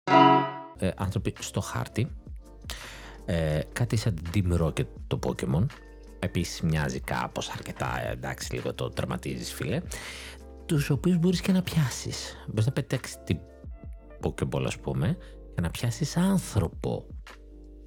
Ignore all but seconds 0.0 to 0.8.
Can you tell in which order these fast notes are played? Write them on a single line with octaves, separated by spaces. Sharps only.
F#3 C#3 E4